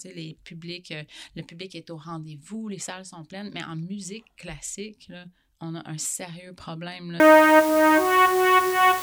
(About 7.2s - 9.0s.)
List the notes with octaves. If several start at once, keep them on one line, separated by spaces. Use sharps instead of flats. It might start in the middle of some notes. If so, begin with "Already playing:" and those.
Already playing: D#4
D#4
F#4
F#4
F#4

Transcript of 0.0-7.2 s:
Les publics, le public est au rendez-vous, les salles sont pleines. Mais en musique classique, là, on a un sérieux problème.